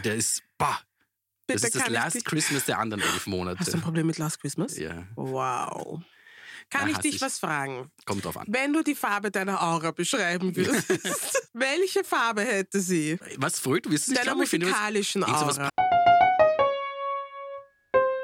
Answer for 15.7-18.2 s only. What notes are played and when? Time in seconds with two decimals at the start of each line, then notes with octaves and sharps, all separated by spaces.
15.78 F#5
15.92 F5
16.06 F5
16.21 F#5
16.39 D#5
16.59 C#5
17.94 C5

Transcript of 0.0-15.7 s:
Der ist, bah, das Bitte ist das kann ich Last dich- Christmas der anderen elf Hast du ein Monate. Problem mit Last Christmas? Ja, Wow. Kann Ja, ich dich ich. was fragen? kommt drauf an. Wenn du die Farbe deiner Aura beschreiben würdest, welche Farbe hätte sie? Was fröht? Du wirst es nicht Deiner glauben, ich finde was- musikalischen irgend sowas Aura.